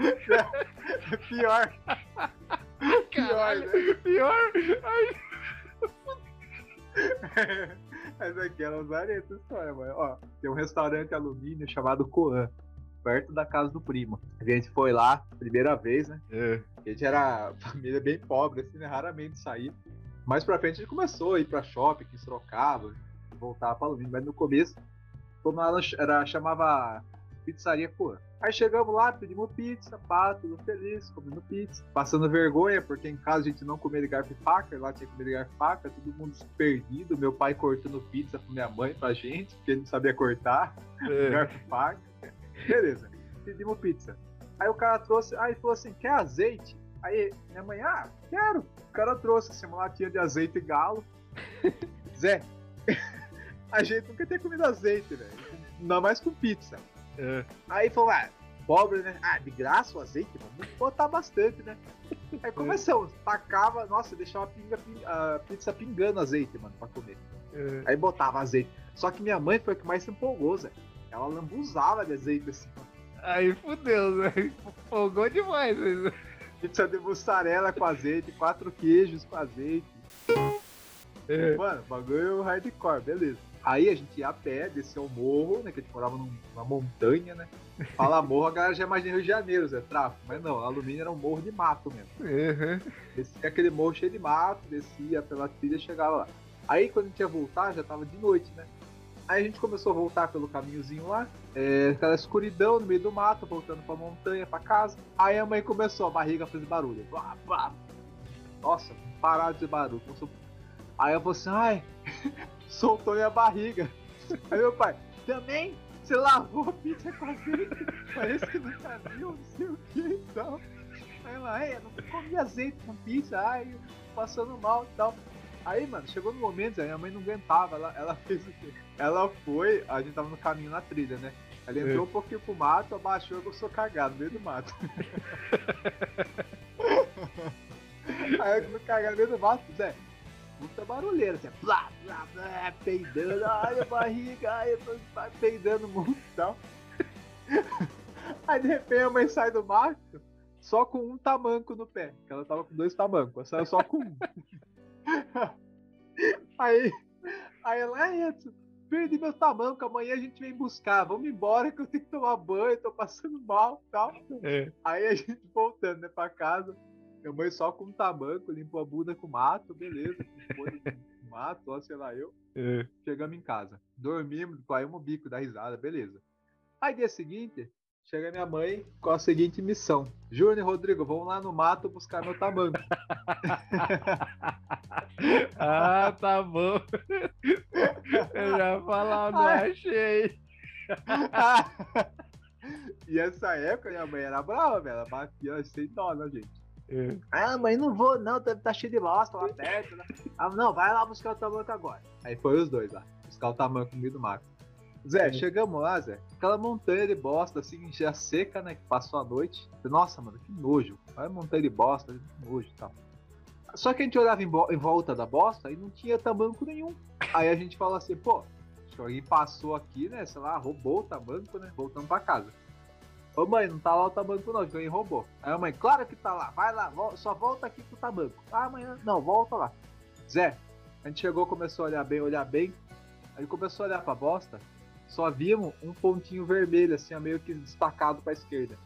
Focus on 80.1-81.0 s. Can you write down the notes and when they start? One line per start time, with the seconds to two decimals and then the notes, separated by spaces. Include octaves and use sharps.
80.29 A#4
80.36 C#2 G#4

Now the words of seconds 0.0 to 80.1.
É pior. Pior, Caralho, né? pior. Ai, Essa aqui é história, mano. Ó, tem um restaurante alumínio chamado Coan, perto da casa do primo. A gente foi lá, primeira vez, né? É, A gente era família bem pobre, assim, né? Raramente saía. Mais pra frente a gente começou a ir pra shopping, que Sorocaba, voltar pra alumínio. Mas no começo, como ela era, chamava Pizzaria Coan. Aí chegamos lá, pedimos pizza, pá, tudo feliz, comendo pizza. Passando vergonha, porque em casa a gente não comia de garfo e faca, lá tinha que comer de garfo e faca, todo mundo perdido. Meu pai cortando pizza pra minha mãe, pra gente, porque ele não sabia cortar é. garfo e faca. Beleza, pedimos pizza. Aí o cara trouxe, aí falou assim: quer azeite? Aí minha mãe, ah, quero. O cara trouxe assim, uma latinha de azeite galo. Zé, a gente nunca tinha comido azeite, velho. Ainda mais com pizza. É. Aí falou, ah, pobre, né? Ah, de graça o azeite? Vamos botar bastante, né? Aí começamos, tacava, nossa, deixava a, pinga, pin- a pizza pingando azeite, mano, pra comer. É. Aí botava azeite. Só que minha mãe foi a que mais se empolgou, Zé. Ela lambuzava de azeite assim, mano. Aí fudeu, né? Folgou demais. Pizza de mussarela com azeite, quatro queijos com azeite.